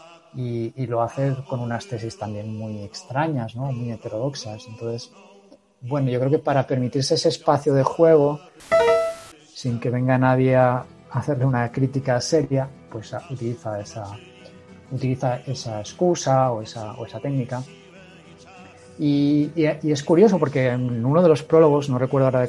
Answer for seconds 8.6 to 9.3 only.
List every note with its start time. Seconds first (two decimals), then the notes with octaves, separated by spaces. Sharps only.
8.72 E5
8.79 A#4
8.87 E5